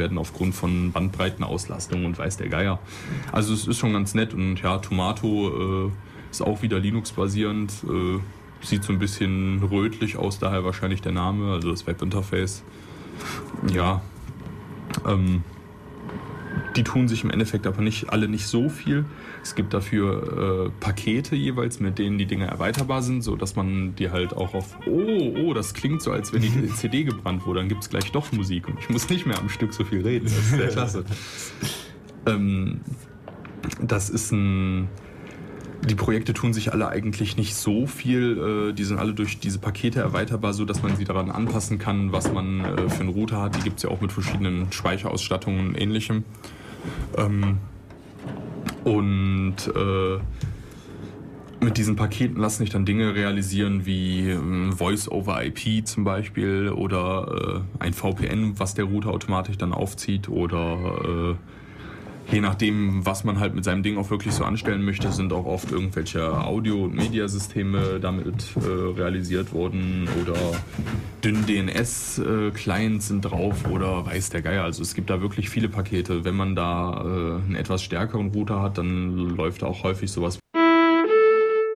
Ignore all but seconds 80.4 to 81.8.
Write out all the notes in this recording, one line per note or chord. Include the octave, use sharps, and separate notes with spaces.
E4
A4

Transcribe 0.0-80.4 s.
werden aufgrund von Bandbreitenauslastung und weiß der Geier. Also es ist schon ganz nett und ja, Tomato äh, ist auch wieder Linux-basierend, äh, sieht so ein bisschen rötlich aus, daher wahrscheinlich der Name, also das Webinterface. Ja, ähm, die tun sich im Endeffekt aber nicht alle nicht so viel. Es gibt dafür äh, Pakete jeweils, mit denen die Dinge erweiterbar sind, so dass man die halt auch auf, oh, oh, das klingt so, als wenn die CD gebrannt wurde, dann gibt es gleich doch Musik und ich muss nicht mehr am Stück so viel reden. Das ist sehr klasse. ähm, das ist ein die Projekte tun sich alle eigentlich nicht so viel. Äh, die sind alle durch diese Pakete erweiterbar, so dass man sie daran anpassen kann, was man äh, für einen Router hat. Die gibt es ja auch mit verschiedenen Speicherausstattungen und ähnlichem. Und äh, mit diesen Paketen lassen sich dann Dinge realisieren wie Voice over IP zum Beispiel oder ein VPN, was der Router automatisch dann aufzieht oder je nachdem, was man halt mit seinem Ding auch wirklich so anstellen möchte, sind auch oft irgendwelche Audio- und Mediasysteme damit äh, realisiert worden oder dünn DNS-Clients sind drauf oder weiß der Geier. Also es gibt da wirklich viele Pakete. Wenn man da äh, einen etwas stärkeren Router hat, dann läuft da auch häufig sowas